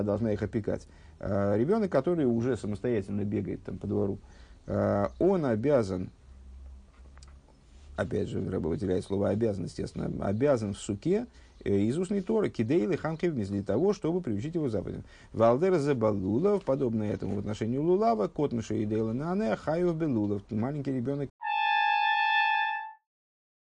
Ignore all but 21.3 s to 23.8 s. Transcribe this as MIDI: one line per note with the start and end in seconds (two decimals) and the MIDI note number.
21.43 22.92 80
21.43 22.92 81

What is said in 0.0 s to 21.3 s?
должна их опекать. Э, ребенок, который уже самостоятельно бегает там, по двору, он обязан опять же, Рэба выделяет слово обязан, естественно, обязан в суке э, из устной Торы, кидейлы ханкевмис, для того, чтобы приучить его заповедям. Валдер забалулов, подобно этому в отношении лулава, котныша и дейла нане, хаю белулов. Маленький ребенок,